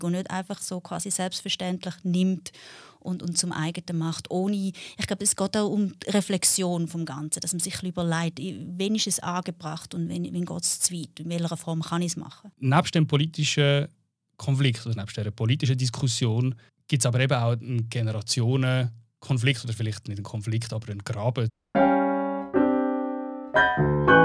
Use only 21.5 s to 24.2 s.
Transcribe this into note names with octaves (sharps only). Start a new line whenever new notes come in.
G3 C#4 C#5 F5 G5
C4 D4 G4
D#5 F#5 B5 G6 A6 A#6
D2
A1 E3 G#5 C#6 F#6 G6